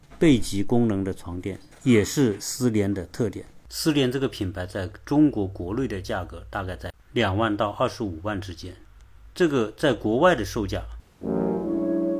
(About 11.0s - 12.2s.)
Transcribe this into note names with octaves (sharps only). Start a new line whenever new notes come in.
A1 F#2
F#3 G#3 D4 E4 C#5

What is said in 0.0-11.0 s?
背脊功能的床垫。也是思联的特点。思联这个品牌在中国国内的价格大概在两万到二十五万之间，这个在国外的售价